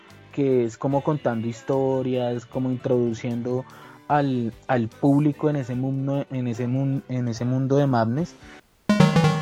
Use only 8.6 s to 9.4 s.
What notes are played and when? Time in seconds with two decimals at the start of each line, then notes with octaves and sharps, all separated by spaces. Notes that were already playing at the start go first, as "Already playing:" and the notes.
8.89 G#3
9.00 D#3 F#3
9.16 E3
9.24 D#3